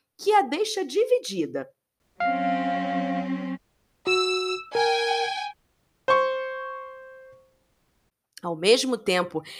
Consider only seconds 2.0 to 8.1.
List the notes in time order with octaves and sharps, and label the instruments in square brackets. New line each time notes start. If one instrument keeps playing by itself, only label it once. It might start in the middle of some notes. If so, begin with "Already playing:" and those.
[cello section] F#3 C4 C#4 [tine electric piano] F5
[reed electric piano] F#4 [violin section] E6
[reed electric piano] A#4 [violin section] G5 G#5
[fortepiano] C5 C#6